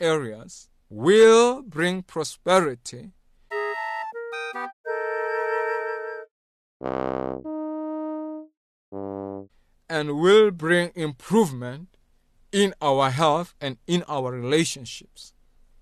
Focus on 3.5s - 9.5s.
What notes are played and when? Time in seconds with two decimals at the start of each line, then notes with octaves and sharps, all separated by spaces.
3.51 G#4 E5 A#5
3.76 A5
4.14 A#4
4.32 G5 D#6
4.54 B3 G4 G5
4.85 A4 A#4 D#5 G6
6.81 C2
7.46 D#4
8.92 G2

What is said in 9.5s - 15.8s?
and will bring improvement in our health and in our relationships